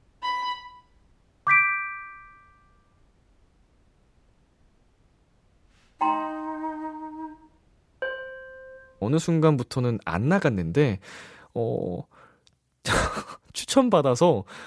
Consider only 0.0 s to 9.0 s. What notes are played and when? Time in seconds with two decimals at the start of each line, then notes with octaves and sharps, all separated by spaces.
0.22 B5
1.47 D6 G6 B6 D7
6.01 D#4 G5 A#5 C6
8.02 C5